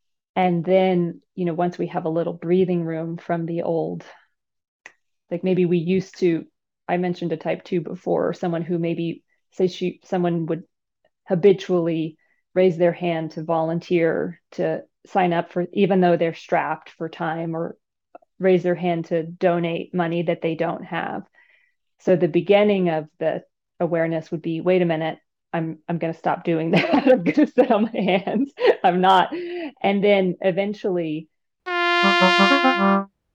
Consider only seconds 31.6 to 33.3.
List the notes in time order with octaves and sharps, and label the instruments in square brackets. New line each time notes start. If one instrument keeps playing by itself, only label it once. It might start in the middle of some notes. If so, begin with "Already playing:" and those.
[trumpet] F4
[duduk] G3
F#3
G3
C#4
C4
G3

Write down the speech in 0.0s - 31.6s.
And then you know once we have a little breathing room from the old like maybe we used to i mentioned a type 2 before someone who maybe say she someone would habitually raise their hand to volunteer to sign up for even though they're strapped for time or raise their hand to donate money that they don't have so the beginning of the awareness would be wait a minute I'm I'm going to stop doing that. I'm going to sit on my hands. I'm not. And then eventually